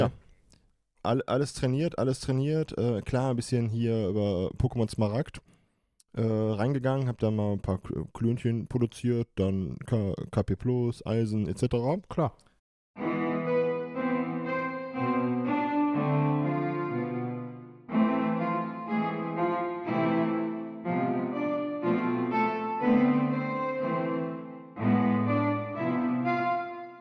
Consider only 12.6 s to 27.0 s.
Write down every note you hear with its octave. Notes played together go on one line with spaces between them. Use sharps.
E3 G#3 B3
B3 B4
E3 B3 C4 C5
C4 C5
B2 B3 C4 C5
D4
D3 A3 C4
F3 F4
B2 B3
E3 A3 C4
F3 F4
E3 G#3 A3 C4 G#4
F3 F4
C3 E3 A3 C4 E4
C3 F3 G#3 B3 F4
D4 D5
B2 F3 A3 C4 F4
A3 A4
D3 A3 B3 C4 B4
C4 C5
E3 A3 C4
A2 G#3 B3
D4 D5
C3 F3 B3 E4 E5
F4 F5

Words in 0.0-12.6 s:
Ja. All, alles trainiert, alles trainiert. Äh, klar, ein bisschen hier über Pokémon Smaragd äh, reingegangen, hab da mal ein paar Klönchen produziert, dann K KP Plus, Eisen etc. Klar.